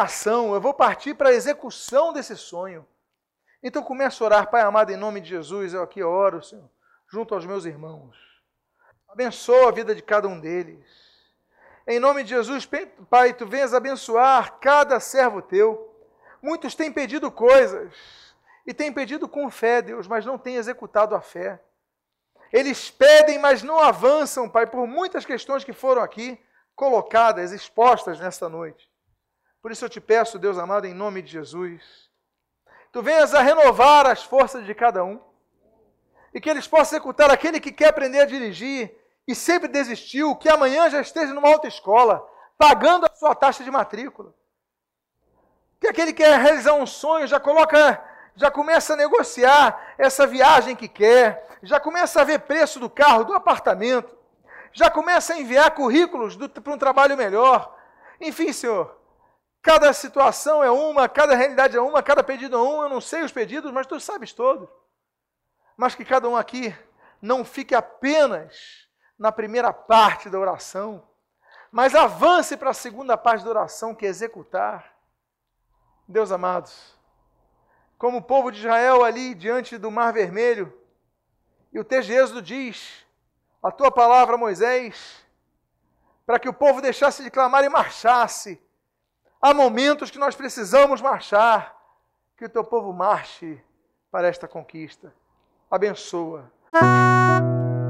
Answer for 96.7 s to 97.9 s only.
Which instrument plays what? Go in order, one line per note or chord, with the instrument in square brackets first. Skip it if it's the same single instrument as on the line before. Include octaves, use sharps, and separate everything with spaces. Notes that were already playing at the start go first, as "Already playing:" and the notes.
[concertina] E4
[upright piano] B2 [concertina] F#4
[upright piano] E4